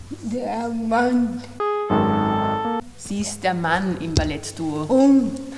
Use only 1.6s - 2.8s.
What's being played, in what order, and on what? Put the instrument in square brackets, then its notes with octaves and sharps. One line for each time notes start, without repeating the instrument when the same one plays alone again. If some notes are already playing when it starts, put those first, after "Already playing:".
Already playing: [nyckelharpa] G#4
[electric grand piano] G#1 F#2 D#3 G#3 [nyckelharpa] A4
[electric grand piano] A#3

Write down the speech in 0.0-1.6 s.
der Mann